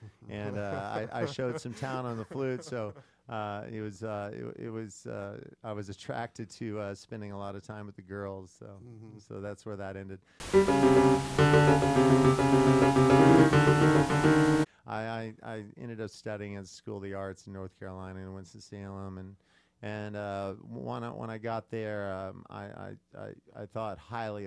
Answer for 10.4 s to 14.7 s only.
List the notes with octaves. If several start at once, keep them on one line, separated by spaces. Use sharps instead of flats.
G3
C#3
C3
C#3
D3
D3
C#3
C#3
C3
C3
C3
C#3
C3
C3
C#3
C3
C#3
D#3
E3
D#3
D3
D3
D#3
C#3
D3
D#3